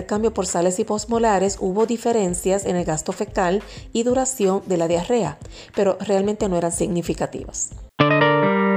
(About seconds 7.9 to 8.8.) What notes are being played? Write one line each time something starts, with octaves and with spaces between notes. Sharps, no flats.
D3 D5
D#5
A#4 D5
G3